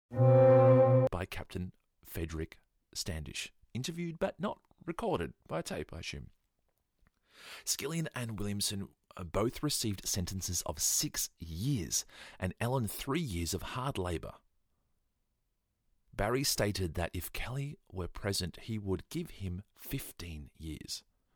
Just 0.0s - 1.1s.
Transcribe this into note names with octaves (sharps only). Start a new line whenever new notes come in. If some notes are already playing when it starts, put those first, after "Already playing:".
B2 C4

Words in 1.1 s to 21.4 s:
by Captain Frederick Standish. Interviewed but not recorded by tape, I assume. Skillion and Williamson uh, both received sentences of six years, and Ellen three years of hard labour. Barry stated that if Kelly were present, he would give him 15 years.